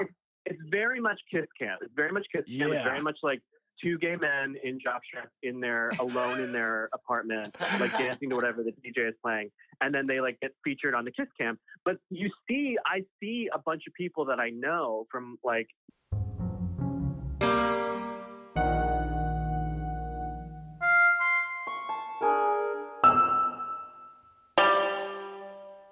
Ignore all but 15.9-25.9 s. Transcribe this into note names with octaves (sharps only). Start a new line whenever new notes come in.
F2 G#2
A1 F#2 F3 F#3
F2
C3 F3 C#4
C#2 C#3
C2
G3 A#3
A#1 D#3 F#5
F5
C6
C#6
A5
D4 G#4 A#4
E6
G3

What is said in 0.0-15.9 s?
it's, it's very much kiss cam it's very much kiss cam Yeah. it's very much like two gay men in jock straps in their alone in their apartment like dancing to whatever the DJ is playing, and then they like get featured on the Kiss Cam. But you see, I see a bunch of people that I know from like